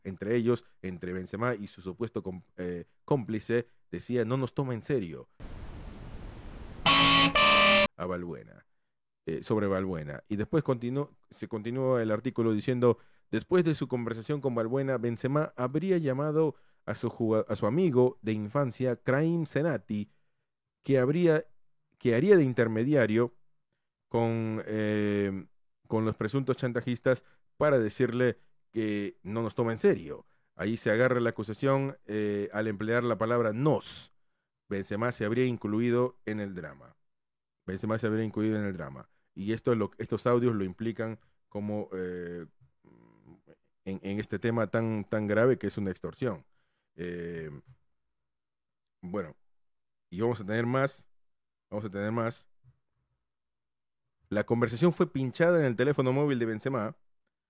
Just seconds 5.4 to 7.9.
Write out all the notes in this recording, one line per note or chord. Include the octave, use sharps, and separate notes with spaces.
E3 C#4
G#3 D5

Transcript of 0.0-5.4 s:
Entre ellos, entre Benzema y su supuesto eh, cómplice, decía, no nos toma en serio.